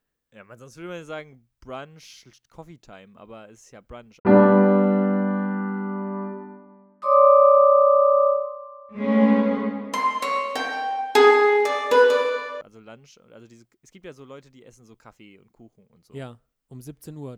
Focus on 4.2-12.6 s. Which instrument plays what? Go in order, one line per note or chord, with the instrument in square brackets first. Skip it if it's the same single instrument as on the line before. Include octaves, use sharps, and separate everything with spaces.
[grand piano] G3 B3 D4
[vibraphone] C#5 D5 C6 D6 D#6
[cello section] G#3 A3 B3 C#4
[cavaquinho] C6
C#5
G5
G#4
D5
B4
D5